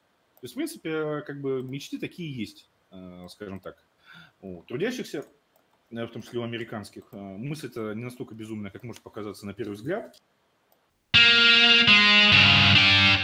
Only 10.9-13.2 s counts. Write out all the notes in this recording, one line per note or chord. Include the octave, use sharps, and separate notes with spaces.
A#3
G#3
G2 C#3
D4 G5